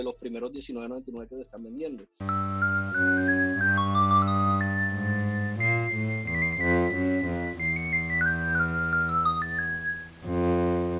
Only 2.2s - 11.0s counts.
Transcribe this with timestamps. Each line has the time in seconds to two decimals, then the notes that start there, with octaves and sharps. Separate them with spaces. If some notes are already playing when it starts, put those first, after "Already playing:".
Already playing: G2
2.29 E6
2.62 F6
2.95 F#2 F#6
3.08 F#6
3.18 G6
3.28 G#6
3.61 G2 G6
3.78 C#6
3.95 D6
4.11 D6
4.22 E6
4.28 D#6
4.61 A6
4.93 G#2
5.60 A#2 C7
5.93 A2
6.27 E2 C7
6.35 B6
6.42 C7
6.52 C7
6.60 F2 B6
6.94 F#2
7.26 F2
7.60 E2 C7
7.76 C#7
7.93 C7
8.10 B6
8.21 F#6
8.26 G6
8.55 F#6
8.59 F6
8.93 F6
9.09 E6
9.25 D#6
9.42 A6
9.59 G#6
10.26 F2